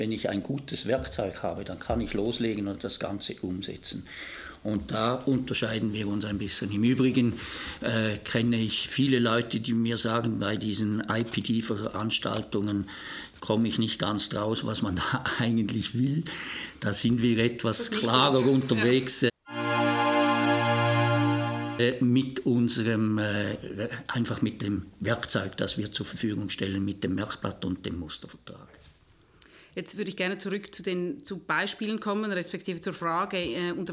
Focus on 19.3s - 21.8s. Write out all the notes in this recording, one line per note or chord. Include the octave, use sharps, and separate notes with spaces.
A#2 D4 G#5 C6 F6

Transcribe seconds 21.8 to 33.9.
äh, mit unserem, äh, einfach mit dem Werkzeug, das wir zur Verfügung stellen, mit dem Merkblatt und dem Mustervertrag. Jetzt würde ich gerne zurück zu den zu Beispielen kommen, respektive zur Frage, äh, unter